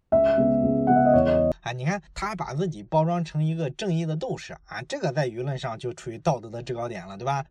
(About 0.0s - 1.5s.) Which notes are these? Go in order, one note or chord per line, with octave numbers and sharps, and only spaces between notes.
C#2 E5
C#3 G#3 B3
C#2
C#3 G#3 B3 F#5
E5
D#5
E2 C#5
D#5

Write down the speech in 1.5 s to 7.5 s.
啊，你看他还把自己包装成一个正义的斗士啊，这个在舆论上就处于道德的制高点了，对吧？